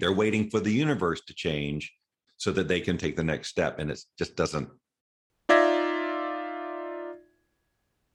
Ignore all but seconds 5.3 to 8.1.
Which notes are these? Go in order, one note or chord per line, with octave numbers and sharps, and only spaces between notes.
D#4 F4 D5 E5 G#6 A#6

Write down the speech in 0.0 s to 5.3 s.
They're waiting for the universe to change so that they can take the next step. And it just doesn't,